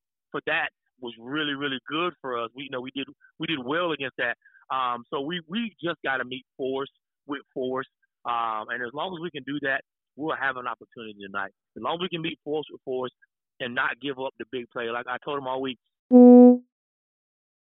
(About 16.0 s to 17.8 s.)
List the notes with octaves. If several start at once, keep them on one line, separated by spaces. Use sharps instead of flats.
B3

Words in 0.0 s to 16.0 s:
for that was really really good for us. We you know we did we did well against that. Um, so we we just got to meet force with force, um, and as long as we can do that, we'll have an opportunity tonight. As long as we can meet force with force and not give up the big play, like I told them all week,